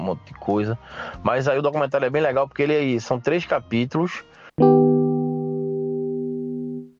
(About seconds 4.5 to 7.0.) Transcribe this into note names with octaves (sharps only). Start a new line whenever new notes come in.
D#3 B3 G4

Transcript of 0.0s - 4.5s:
monte de coisa. Mas aí o documentário é bem legal porque ele aí são três capítulos,